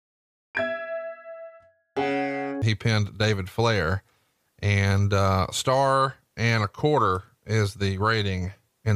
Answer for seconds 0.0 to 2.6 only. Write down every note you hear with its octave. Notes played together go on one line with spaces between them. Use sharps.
E5 G#6 D7
C#3 G#4 F#5